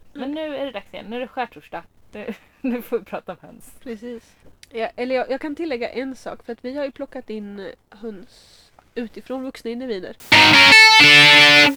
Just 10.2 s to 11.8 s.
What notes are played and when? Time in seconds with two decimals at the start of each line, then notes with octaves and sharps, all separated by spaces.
10.33 G#2 D#3
10.54 C#4 A#4
10.72 A4
11.00 D4 A4